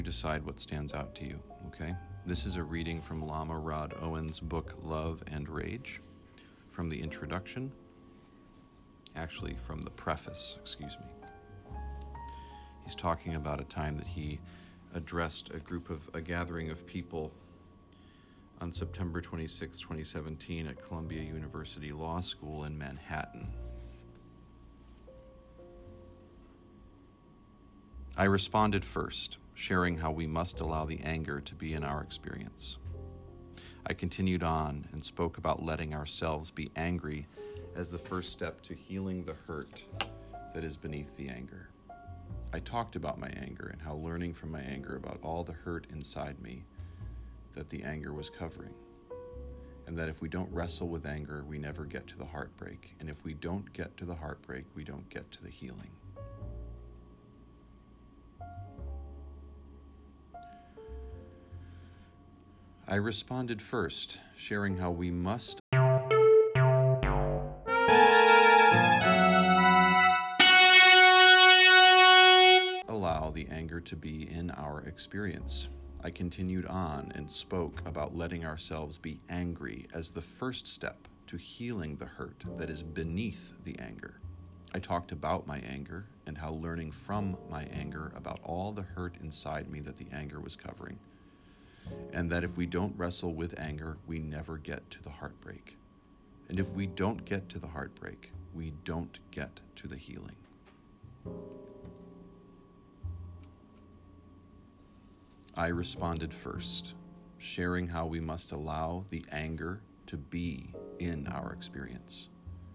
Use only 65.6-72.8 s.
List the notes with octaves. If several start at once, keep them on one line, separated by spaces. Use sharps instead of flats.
C3
A4
C3
G1
C4 A#4
A3 B3 G#5 A5
G2 A#2 F3
F2 F#3 E5 F#5 E6
B5
F#4 F#5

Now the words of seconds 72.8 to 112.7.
allow the anger to be in our experience. I continued on and spoke about letting ourselves be angry as the first step to healing the hurt that is beneath the anger. I talked about my anger and how learning from my anger about all the hurt inside me that the anger was covering. And that if we don't wrestle with anger, we never get to the heartbreak. And if we don't get to the heartbreak, we don't get to the healing. I responded first, sharing how we must allow the anger to be in our experience.